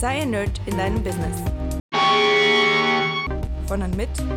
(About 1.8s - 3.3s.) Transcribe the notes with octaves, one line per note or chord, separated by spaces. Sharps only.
D#2 G4 G#4 C#6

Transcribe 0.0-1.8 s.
Sei ein Nerd in deinem Business.